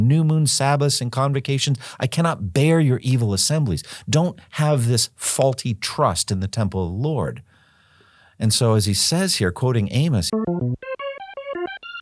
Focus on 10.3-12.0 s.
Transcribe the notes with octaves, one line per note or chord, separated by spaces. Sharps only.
A3
F3
B2
C5
C#5
G5
C#5
F4
G5
F6